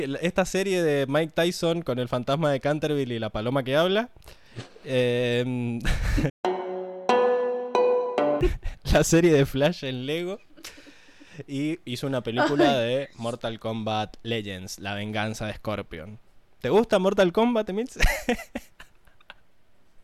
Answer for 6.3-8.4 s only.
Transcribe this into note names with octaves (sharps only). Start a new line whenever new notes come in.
F#3
B3
B4
D3